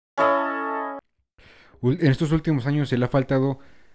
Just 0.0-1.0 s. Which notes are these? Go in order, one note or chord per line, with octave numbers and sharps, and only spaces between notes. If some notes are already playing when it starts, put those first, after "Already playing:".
C#4 E4 A4 D#5